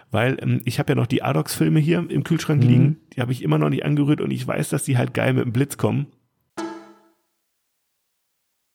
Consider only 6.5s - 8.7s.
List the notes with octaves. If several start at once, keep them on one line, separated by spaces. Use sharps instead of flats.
G#3 E4 A4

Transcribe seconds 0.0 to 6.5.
weil ähm, ich habe ja noch die Adox-Filme hier im Kühlschrank liegen, die habe ich immer noch nicht angerührt und ich weiß, dass die halt geil mit dem Blitz kommen.